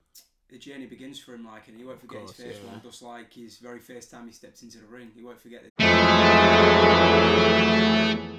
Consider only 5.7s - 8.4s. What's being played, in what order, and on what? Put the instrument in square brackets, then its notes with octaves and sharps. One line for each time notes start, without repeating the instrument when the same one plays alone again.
[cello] F2 [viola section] E3 F#3 G#4 [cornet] G#3 [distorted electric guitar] A3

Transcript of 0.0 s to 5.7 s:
the journey begins for him. Like, and he won't forget course, his first yeah. one. Just like his very first time he stepped into the ring, he won't forget the